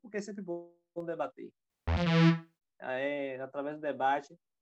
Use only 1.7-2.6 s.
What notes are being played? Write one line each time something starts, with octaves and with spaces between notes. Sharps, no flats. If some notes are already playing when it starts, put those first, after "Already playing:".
E2
F3
E3